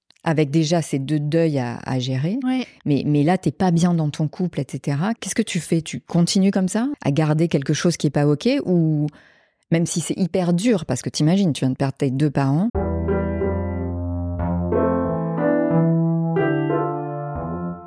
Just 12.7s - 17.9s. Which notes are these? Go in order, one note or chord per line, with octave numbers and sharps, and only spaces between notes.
E2 G3
G3
F2 G3
F2
A3 C4
E3
B3 D4
E3
D3 E4 G4
F4 A4
E2
F2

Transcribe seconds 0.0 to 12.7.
avec déjà ces deux deuils à, gérer, mais, mais là, t'es pas bien dans ton couple, etc. Qu'est-ce que tu fais? Tu continues comme ça à garder quelque chose qui est pas OK ou même si c'est hyper dur, parce que t'imagines, tu viens de perdre tes deux parents,